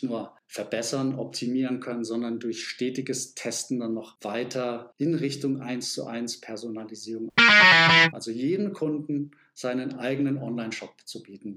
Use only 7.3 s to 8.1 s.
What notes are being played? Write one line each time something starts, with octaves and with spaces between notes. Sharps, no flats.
A#3
G#3
F#3
E3
E3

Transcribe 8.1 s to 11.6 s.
Also jeden Kunden seinen eigenen Online-Shop zu bieten.